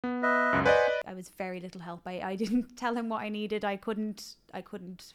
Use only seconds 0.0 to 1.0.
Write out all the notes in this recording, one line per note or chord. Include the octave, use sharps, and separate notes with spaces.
B3
B4 D#5 E5
C#2 F#2
B4 C5 D5 D#5 F#5 G#5